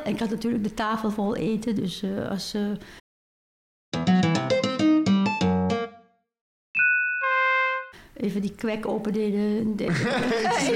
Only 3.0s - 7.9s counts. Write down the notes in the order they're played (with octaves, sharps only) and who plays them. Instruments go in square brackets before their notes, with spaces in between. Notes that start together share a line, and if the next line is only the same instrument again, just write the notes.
[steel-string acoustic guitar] E2
F#3
E3
C3
C5
C4
D#4
G3
A5
F#2
A#3
[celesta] F#6 D#7 E7
[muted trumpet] C5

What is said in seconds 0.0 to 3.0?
En ik had natuurlijk de tafel vol eten, dus uh, als ze